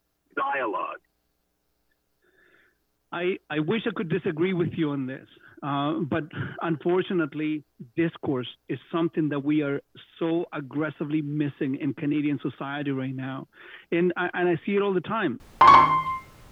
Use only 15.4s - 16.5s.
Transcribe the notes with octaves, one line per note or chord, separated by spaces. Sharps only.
C6
C#6
C6